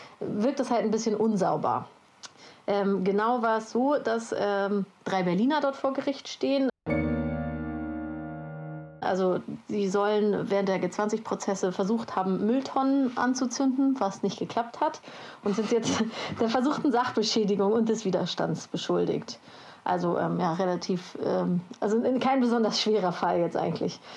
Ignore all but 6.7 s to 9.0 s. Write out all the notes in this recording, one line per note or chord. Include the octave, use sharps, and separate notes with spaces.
D#2 A#3 B3 C#5 D5 C#7